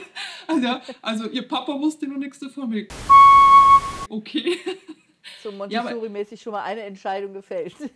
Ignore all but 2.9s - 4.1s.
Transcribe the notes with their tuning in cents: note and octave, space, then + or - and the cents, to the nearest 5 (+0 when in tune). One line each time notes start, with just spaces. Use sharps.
C#6 -5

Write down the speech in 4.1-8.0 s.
Okay. So Montessori-mäßig schon mal eine Entscheidung gefällt.